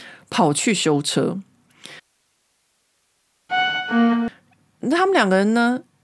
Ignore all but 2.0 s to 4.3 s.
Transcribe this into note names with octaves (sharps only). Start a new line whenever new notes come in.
F#5
A#3